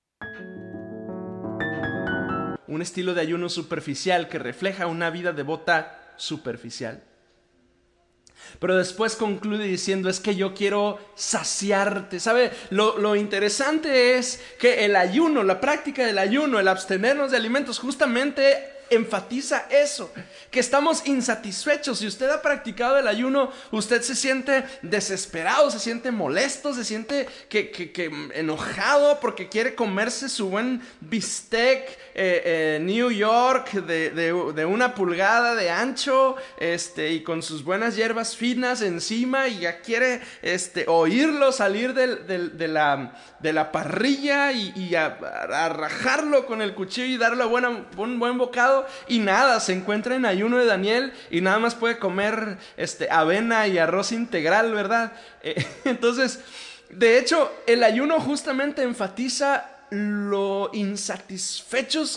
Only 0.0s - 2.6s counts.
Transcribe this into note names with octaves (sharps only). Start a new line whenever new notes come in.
A3 G#6
F#3
A2
A2
A3
F#3
A2
A2
D#3 A6
C3
G#6
F#3
C2 F#6
D#3 E6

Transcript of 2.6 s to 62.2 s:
un estilo de ayuno superficial que refleja una vida devota superficial. Pero después concluye diciendo, es que yo quiero saciarte. ¿Sabe? Lo, lo, interesante es que el ayuno, la práctica del ayuno, el abstenernos de alimentos, justamente enfatiza eso, que estamos insatisfechos. Si usted ha practicado el ayuno, usted se siente desesperado, se siente molesto, se siente que, enojado porque quiere comerse su buen bistec eh, eh, New York de, una pulgada de ancho este, y con sus buenas hierbas finas encima y ya quiere este, oírlo salir de, la, de la parrilla y, a, rajarlo con el cuchillo y darle un buen bocado y nada, se encuentra en ayuno de Daniel y nada más puede comer este, avena y arroz integral, ¿verdad? Eh, entonces, de hecho, el ayuno justamente enfatiza lo insatisfechos